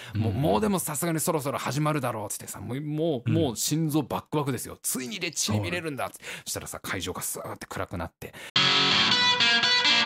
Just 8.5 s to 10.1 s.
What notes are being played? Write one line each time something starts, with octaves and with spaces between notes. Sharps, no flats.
C#3 F#3
F#2 A2
B4
A#3
B4
A#3 D4